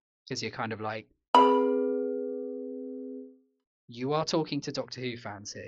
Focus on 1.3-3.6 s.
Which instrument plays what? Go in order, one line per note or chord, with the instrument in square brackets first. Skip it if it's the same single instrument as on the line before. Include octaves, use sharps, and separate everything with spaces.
[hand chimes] C4 G#4 B4 [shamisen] B5